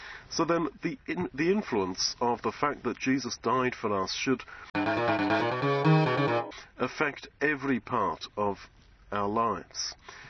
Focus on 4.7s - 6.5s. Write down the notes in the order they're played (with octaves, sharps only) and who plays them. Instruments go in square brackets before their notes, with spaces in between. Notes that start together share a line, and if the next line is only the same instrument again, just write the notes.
[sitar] G2
G#2
A#2
G#2
G2
G#2
A#2
B2
C#3
D#3
B2
C#3
A#2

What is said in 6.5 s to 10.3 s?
affect every part of our lives.